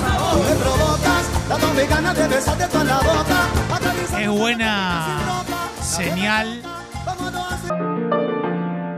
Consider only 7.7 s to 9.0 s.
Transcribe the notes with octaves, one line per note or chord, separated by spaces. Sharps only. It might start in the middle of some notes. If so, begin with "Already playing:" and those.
Already playing: F3 D#5 D#6
D3
A#3
D3 D5 D6
D3
F3